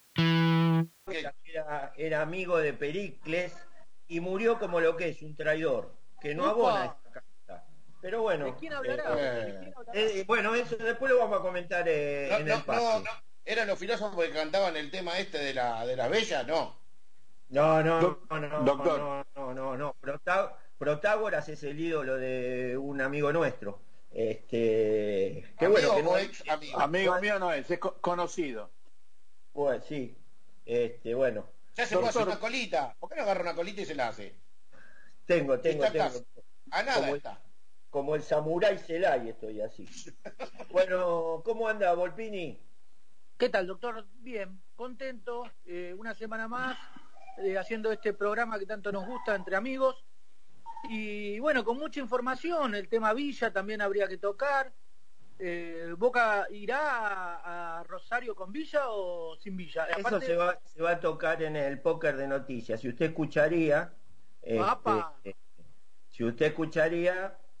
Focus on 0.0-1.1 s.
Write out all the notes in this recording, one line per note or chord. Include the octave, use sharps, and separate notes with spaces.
E3